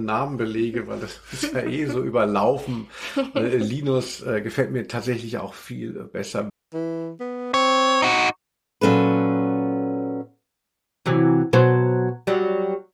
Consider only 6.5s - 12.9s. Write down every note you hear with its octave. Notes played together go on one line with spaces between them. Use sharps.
E3
B3
C4 C#5
D#4 F#4
A#2 F#3 C#4 A4 B4
C3 E3 F#3
B2 F#3 C5
F#3 G3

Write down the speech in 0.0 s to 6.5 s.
Namen belege, weil das ist ja eh so überlaufen. Äh, Linus äh, gefällt mir tatsächlich auch viel besser.